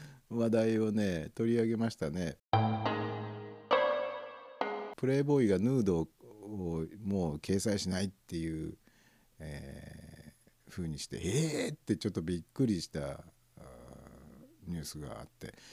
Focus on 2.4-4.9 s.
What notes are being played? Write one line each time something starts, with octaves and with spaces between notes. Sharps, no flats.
A2 G5
D#3 G#3
C5 D5 B5 C#6 G#6
G#3